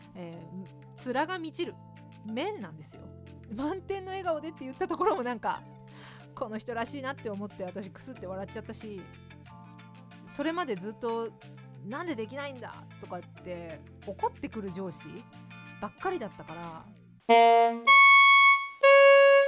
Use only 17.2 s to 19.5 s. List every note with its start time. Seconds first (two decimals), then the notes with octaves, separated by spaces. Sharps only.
17.29 A#3
17.88 C#6
18.84 C#5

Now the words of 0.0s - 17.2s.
えー、面が満ちる。面なんですよ。満点の笑顔でって言ったところもなんかこの人らしいなって思って私クスって笑っちゃったしそれまでずっとなんでできないんだとかって怒ってくる上司ばっかりだったから